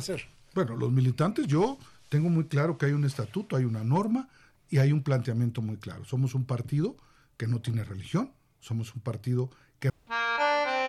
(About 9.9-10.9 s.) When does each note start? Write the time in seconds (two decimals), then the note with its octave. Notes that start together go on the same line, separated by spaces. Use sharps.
10.10 A#3
10.38 D4
10.66 C4